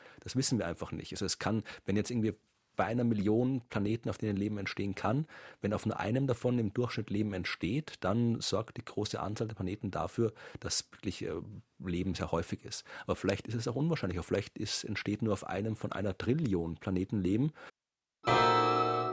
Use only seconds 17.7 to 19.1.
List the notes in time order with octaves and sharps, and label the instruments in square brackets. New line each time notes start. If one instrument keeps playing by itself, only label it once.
[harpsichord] A#2 [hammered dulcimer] D#4 E5 D6 [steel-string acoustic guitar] F#4 A4 C5 [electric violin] E6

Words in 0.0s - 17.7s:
Das wissen wir einfach nicht. Also es kann, wenn jetzt irgendwie bei einer Million Planeten, auf denen Leben entstehen kann. Wenn auf nur einem davon im Durchschnitt Leben entsteht, dann sorgt die große Anzahl der Planeten dafür, dass wirklich äh, Leben sehr häufig ist. Aber vielleicht ist es auch unwahrscheinlicher. Vielleicht ist, entsteht nur auf einem von einer Trillion Planeten Leben